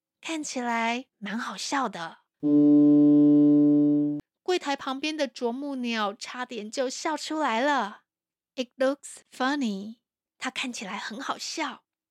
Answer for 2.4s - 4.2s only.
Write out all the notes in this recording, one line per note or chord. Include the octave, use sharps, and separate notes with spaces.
D3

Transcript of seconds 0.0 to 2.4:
看起来蛮好笑的。